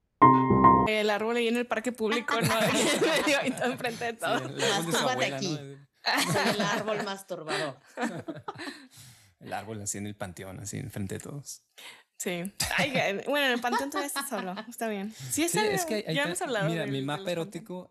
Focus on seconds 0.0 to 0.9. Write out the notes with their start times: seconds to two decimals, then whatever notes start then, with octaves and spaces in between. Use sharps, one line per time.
0.22 C3 A#5 C6
0.50 C2
0.64 A#5 C6